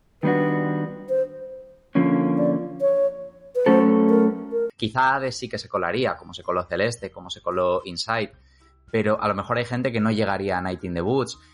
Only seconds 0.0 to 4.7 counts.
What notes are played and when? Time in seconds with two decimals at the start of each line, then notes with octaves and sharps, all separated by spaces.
0.23 D#3 G3 B3 D4 F#4 B4
1.09 C5
1.95 D3 F3 A#3 C#4
2.38 D5
2.81 C#5
3.55 B4
3.66 F#3 A3 C#4 F#4 A4 C5
4.10 A#4
4.52 A#4